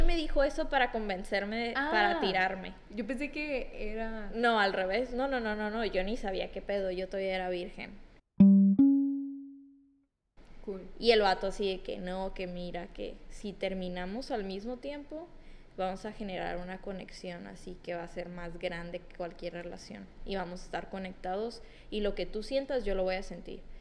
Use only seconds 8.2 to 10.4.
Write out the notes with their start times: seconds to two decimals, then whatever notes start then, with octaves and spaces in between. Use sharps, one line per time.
8.40 G3
8.79 C#4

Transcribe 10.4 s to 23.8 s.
cool. Y el vato así de que no, que mira, que si terminamos al mismo tiempo, vamos a generar una conexión así que va a ser más grande que cualquier relación. Y vamos a estar conectados y lo que tú sientas yo lo voy a sentir.